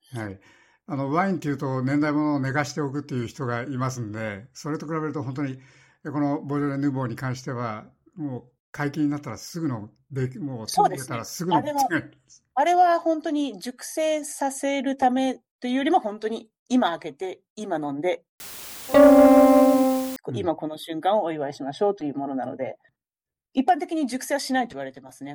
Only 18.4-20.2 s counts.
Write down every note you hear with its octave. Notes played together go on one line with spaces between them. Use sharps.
C4 C#4 D5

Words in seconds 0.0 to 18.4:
はい。あの、ワインっていうと年代物を寝かしておくっていう人がいますんで、それと比べると本当に、このボジョレ・ヌーボーに関しては、もう解禁になったらすぐの、でもう手に入れたらすぐの、ね、あれは、あれは本当に熟成させるためというよりも本当に今開けて、今飲んで、